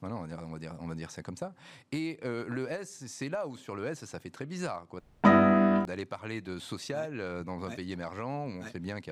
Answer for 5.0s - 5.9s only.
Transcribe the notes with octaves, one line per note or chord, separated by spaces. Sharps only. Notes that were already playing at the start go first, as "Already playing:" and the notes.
G2 B3 E4 D5 D#6 A#6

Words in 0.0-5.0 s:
Voilà, on, va dire, on, va dire, on va dire ça comme ça. Et euh, le S, c'est là où sur le S, ça fait très bizarre quoi,